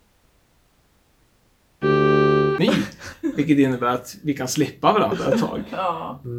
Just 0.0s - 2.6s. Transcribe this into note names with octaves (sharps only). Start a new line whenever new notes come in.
D2 G4